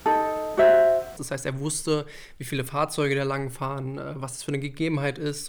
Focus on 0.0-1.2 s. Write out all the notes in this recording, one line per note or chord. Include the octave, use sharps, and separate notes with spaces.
D#4 A4
F#4 C5 E5